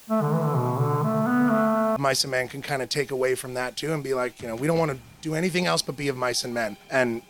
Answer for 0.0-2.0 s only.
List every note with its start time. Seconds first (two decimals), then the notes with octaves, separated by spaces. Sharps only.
0.10 A3
0.22 D3
0.33 E3
0.45 D3
0.56 B2
0.79 D3
1.03 A3
1.27 B3
1.49 A3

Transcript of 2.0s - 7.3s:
Mice and Men can kind of take away from that too and be like, you know, we don't want to do anything else but be of Mice and Men and